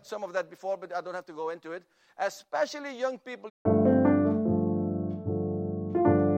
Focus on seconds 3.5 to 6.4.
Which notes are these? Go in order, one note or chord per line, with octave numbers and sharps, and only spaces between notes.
G2 D3 F3 A3
C4
D4
A3
G2 D3 F3
G2 D3 F3
F4
G2 D3 F3 D4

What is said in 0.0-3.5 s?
some of that before, but I don't have to go into it. Especially young people,